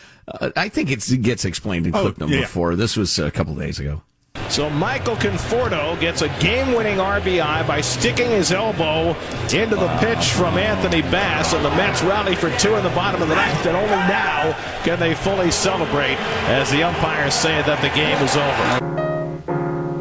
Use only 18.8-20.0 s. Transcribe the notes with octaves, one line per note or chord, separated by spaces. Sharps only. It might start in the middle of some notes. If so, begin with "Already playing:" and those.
Already playing: D#2 C#3 F3
D#5
D#2 C#3 F3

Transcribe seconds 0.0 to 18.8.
Uh, I think it's, it gets explained in Oh, clip number yeah, yeah. four. This was a couple days ago. So Michael Conforto gets a game-winning RBI by sticking his elbow into the pitch from Anthony Bass, and the Mets rally for two in the bottom of the ninth, and only now can they fully celebrate as the umpires say that the game is over.